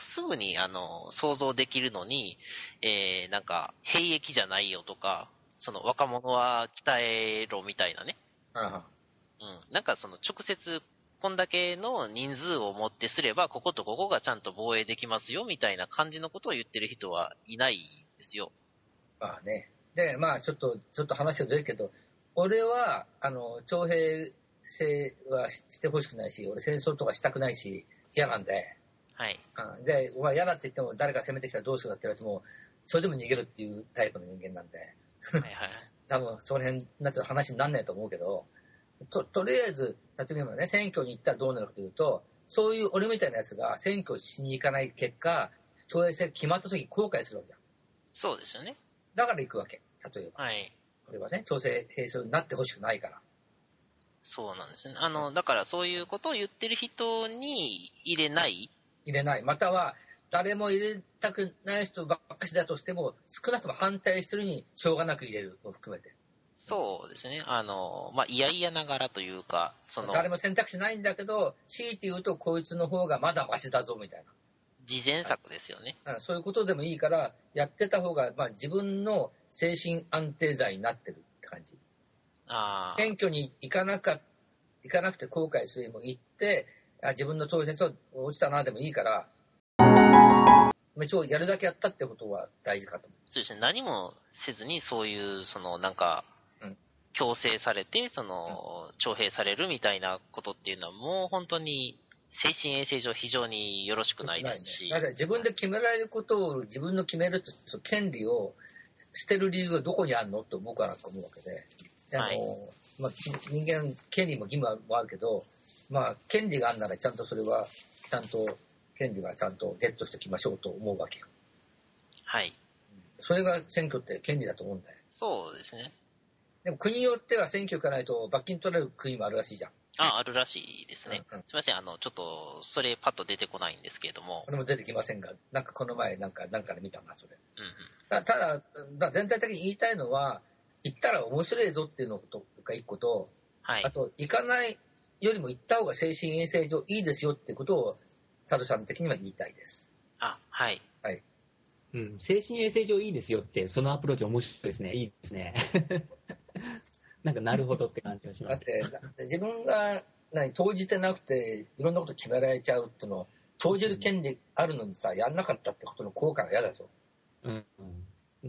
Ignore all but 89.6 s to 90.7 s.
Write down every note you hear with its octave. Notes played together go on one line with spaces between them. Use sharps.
B2 G#3 C#4 F#5 A#5
F#5 A#5
G#5 B5
A#5 C#6
G#5 B5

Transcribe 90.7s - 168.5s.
一応やるだけやったってことは大事かと思そうですね。何もせずに、そういう、その、なんかうん、強制されて、その、徴兵されるみたいなことっていうのは、もう本当に、精神衛生上非常によろしくう。ないですし。だから自分で決められることを自分の決めるって、その権利を捨てる理由がどこにあるのと僕は思うわけで。あの、はいまあ、人間、権利も義務もあるけど、まあ、権利があるならちゃんとそれは、ちゃんと、権利はちゃんとゲットしておきましょうと思うわけよ。はい。それが選挙って権利だと思うんだよ。そうですね。でも国によっては選挙行かないと罰金取られる国もあるらしいじゃん。あ、あるらしいですね。うんうんすみません、あの、ちょっと、それパッと出てこないんですけれども。これも出てきませんが、なんかこの前なんか、なんかで見たな、それ。うんうん。たただ、まあ全体的に言いたいのは、行ったら面白いぞっていうのが一個と、はいあ。と、行かないよりも行った方が精神衛生上いいですよってことを、佐藤さん的には言いたいです。あ、はい。はい。うん、精神衛生上いいですよって、そのアプローチ面白いですね。いいですね。なんかなるほどって感じがします。だって、だって自分が何投じてなくて、いろんなこと決められちゃうっていうのを、投じる権利あるのにさ、やんなかったってことの効果が嫌だぞ。うん、うん。